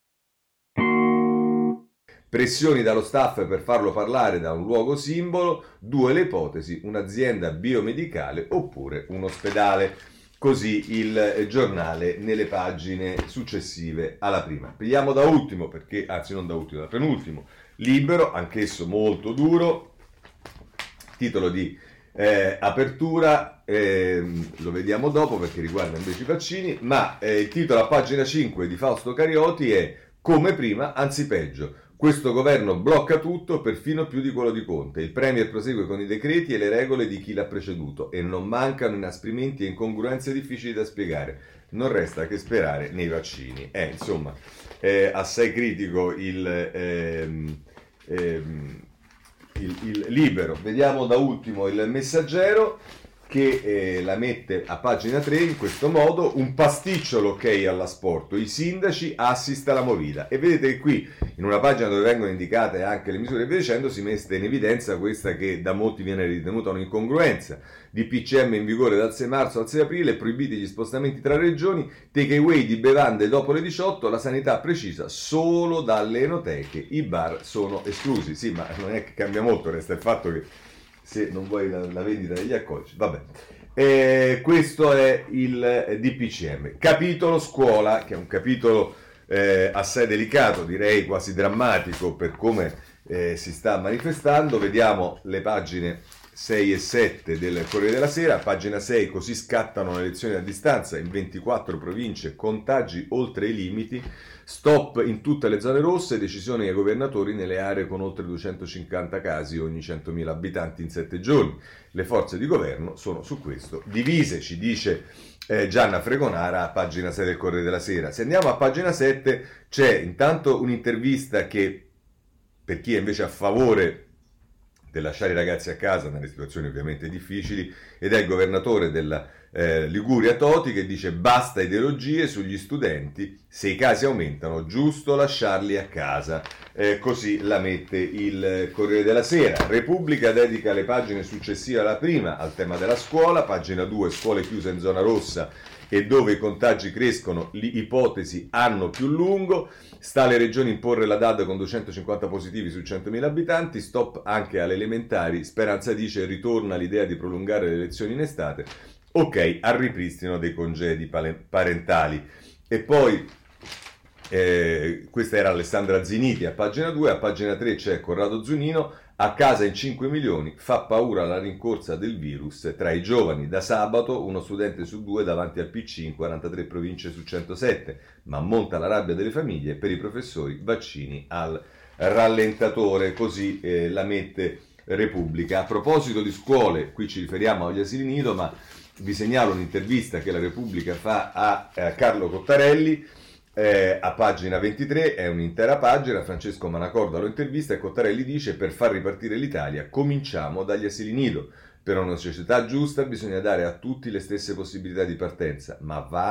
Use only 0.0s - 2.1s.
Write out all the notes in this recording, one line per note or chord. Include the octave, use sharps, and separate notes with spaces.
D#3 A#3 F#4 C6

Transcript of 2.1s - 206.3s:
Pressioni dallo staff per farlo parlare da un luogo simbolo, due le ipotesi, un'azienda biomedicale oppure un ospedale. Così il giornale nelle pagine successive alla prima. Vediamo da ultimo, perché, anzi non da ultimo, da penultimo, libero, anch'esso molto duro, titolo di eh, apertura, eh, lo vediamo dopo perché riguarda invece i vaccini, ma eh, il titolo a pagina 5 di Fausto Carioti è Come prima, anzi peggio. Questo governo blocca tutto, perfino più di quello di Conte. Il Premier prosegue con i decreti e le regole di chi l'ha preceduto e non mancano inasprimenti e incongruenze difficili da spiegare. Non resta che sperare nei vaccini. Eh, insomma, è assai critico il... Ehm, ehm, il, il libero. Vediamo da ultimo il messaggero che eh, la mette a pagina 3 in questo modo, un pasticcio l'ok alla sport, i sindaci assista alla movida. E vedete che qui in una pagina dove vengono indicate anche le misure via dicendo si mette in evidenza questa che da molti viene ritenuta un'incongruenza. Di PCM in vigore dal 6 marzo al 6 aprile, proibiti gli spostamenti tra regioni, takeaway di bevande dopo le 18, la sanità precisa solo dalle enoteche, i bar sono esclusi, sì ma non è che cambia molto, resta il fatto che se non vuoi la, la vendita degli alcolici. Vabbè. Eh, questo è il eh, DPCM. Capitolo scuola, che è un capitolo eh, assai delicato, direi quasi drammatico per come eh, si sta manifestando. Vediamo le pagine 6 e 7 del Corriere della Sera, pagina 6, così scattano le elezioni a distanza in 24 province, contagi oltre i limiti, stop in tutte le zone rosse, decisioni ai governatori nelle aree con oltre 250 casi ogni 100.000 abitanti in 7 giorni. Le forze di governo sono su questo divise, ci dice eh, Gianna Fregonara a pagina 6 del Corriere della Sera. Se andiamo a pagina 7 c'è intanto un'intervista che per chi è invece a favore del lasciare i ragazzi a casa nelle situazioni ovviamente difficili ed è il governatore della eh, Liguria Toti che dice basta ideologie sugli studenti, se i casi aumentano giusto lasciarli a casa. Eh, così la mette il Corriere della Sera. Repubblica dedica le pagine successive alla prima al tema della scuola, pagina 2 scuole chiuse in zona rossa e dove i contagi crescono, l'ipotesi anno più lungo, sta alle regioni imporre la DAD con 250 positivi su 100.000 abitanti, stop anche alle elementari, Speranza dice ritorna l'idea di prolungare le lezioni in estate, ok al ripristino dei congedi parentali. E poi eh, questa era Alessandra Ziniti a pagina 2, a pagina 3 c'è Corrado Zunino, a casa in 5 milioni, fa paura la rincorsa del virus tra i giovani. Da sabato uno studente su due davanti al PC in 43 province su 107, ma monta la rabbia delle famiglie per i professori vaccini al rallentatore, così eh, la mette Repubblica. A proposito di scuole, qui ci riferiamo agli asili nido, ma vi segnalo un'intervista che la Repubblica fa a, a Carlo Cottarelli eh, a pagina 23 è un'intera pagina, Francesco Manacorda lo intervista e Cottarelli dice per far ripartire l'Italia cominciamo dagli asili nido. Per una società giusta bisogna dare a tutti le stesse possibilità di partenza, ma va